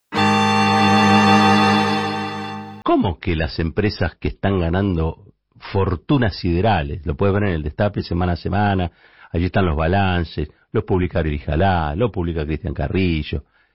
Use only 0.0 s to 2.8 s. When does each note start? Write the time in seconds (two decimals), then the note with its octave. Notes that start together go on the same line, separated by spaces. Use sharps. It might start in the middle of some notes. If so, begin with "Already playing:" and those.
0.12 G#2 D#3 G4 A5